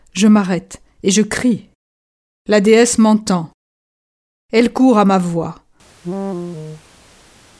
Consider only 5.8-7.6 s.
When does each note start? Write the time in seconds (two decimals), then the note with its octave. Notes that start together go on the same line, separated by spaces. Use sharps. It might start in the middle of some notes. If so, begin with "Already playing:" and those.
6.05 F3
6.12 G3
6.33 F3
6.54 D#3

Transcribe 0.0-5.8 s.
je m'arrête et je crie. La déesse m'entend. Elle court à ma voix.